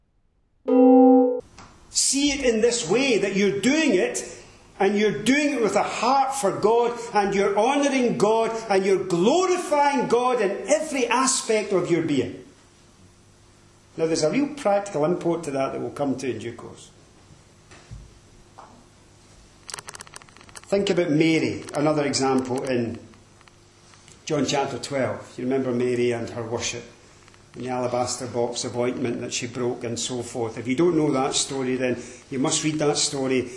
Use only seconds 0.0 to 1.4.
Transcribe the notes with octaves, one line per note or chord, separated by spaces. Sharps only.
C4 A4 B4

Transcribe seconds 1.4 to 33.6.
see it in this way that you're doing it and you're doing it with a heart for God, and you're honouring God, and you're glorifying God in every aspect of your being. Now, there's a real practical import to that that we'll come to in due course. Think about Mary, another example in John chapter 12. You remember Mary and her worship the alabaster box of ointment that she broke and so forth. If you don't know that story, then you must read that story.